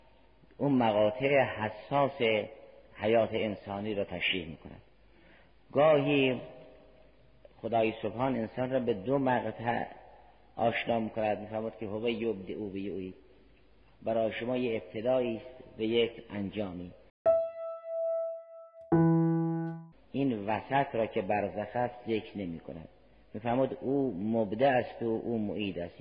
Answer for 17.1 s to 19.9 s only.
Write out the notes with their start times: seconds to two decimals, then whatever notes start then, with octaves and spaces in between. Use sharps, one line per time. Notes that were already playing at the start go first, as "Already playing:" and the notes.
17.26 E5
18.92 E3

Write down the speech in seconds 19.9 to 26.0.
این وسط را که برزخ است ذکر نمی کند می‌فهمد او مبده است و او معید است.